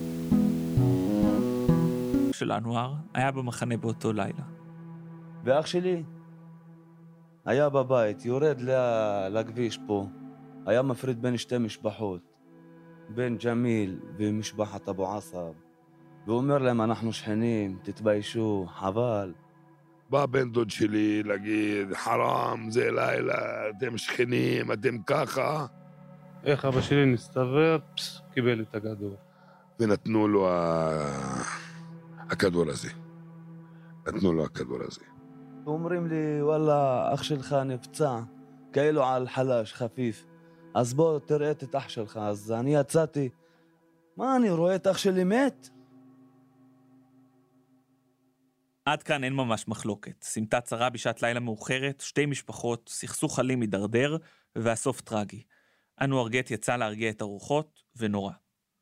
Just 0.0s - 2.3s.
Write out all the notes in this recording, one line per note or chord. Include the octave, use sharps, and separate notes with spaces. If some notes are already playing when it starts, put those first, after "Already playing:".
Already playing: E2
E2 G#3 B3
F#2 B2
G#2
G#3 B3
B2
B2 E3
C#4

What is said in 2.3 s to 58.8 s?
של אנואר, היה במחנה באותו לילה. ואח שלי היה בבית, יורד לכביש פה, היה מפריד בין שתי משפחות, בין ג'מיל ומשפחת אבו עסב, ואומר להם, אנחנו שכנים, תתביישו, חבל. בא בן דוד שלי להגיד, חרם, זה לילה, אתם שכנים, אתם ככה. איך אבא שלי נסתובב, פס, קיבל את הכדור. ונתנו לו ה... הכדור הזה. נתנו לו הכדור הזה. אומרים לי, וואלה, אח שלך נפצע, כאילו על חלש, חפיף. אז בוא תראה את אח שלך. אז אני יצאתי, מה, אני רואה את אח שלי מת? עד כאן אין ממש מחלוקת. סמטה צרה בשעת לילה מאוחרת, שתי משפחות, סכסוך אלים מידרדר, והסוף טרגי. אנואר גט יצא להרגיע את הרוחות, ונורא.